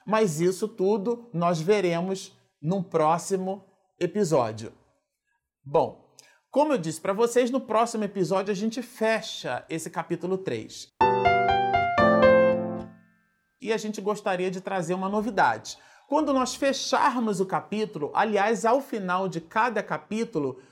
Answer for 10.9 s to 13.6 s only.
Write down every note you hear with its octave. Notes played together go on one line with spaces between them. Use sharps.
B2 G3 B3 A5
F5
G5
F5
A2 F3 A3 C4 D5
C5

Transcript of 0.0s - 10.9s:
Mas isso tudo nós veremos num próximo episódio. Bom, como eu disse para vocês, no próximo episódio a gente fecha esse capítulo 3